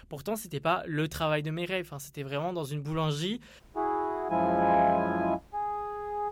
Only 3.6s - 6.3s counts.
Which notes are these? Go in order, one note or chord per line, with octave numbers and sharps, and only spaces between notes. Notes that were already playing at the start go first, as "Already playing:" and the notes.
E4 F#4 G#4
F#2 F3 G#3 E4 F4 G#5
G#4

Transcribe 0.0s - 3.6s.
Pourtant, c'était pas le travail de mes rêves, enfin, c'était vraiment dans une boulangerie,